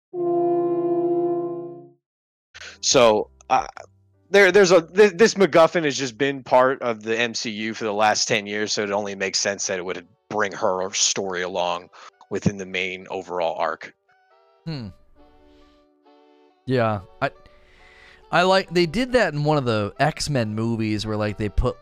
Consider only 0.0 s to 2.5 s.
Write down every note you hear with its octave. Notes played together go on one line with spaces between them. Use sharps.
C#3 E3 E4 F4